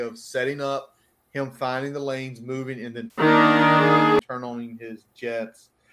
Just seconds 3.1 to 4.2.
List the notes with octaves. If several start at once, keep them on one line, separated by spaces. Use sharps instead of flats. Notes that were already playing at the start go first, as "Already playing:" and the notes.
D#3 A#3 D4 A#4
G#4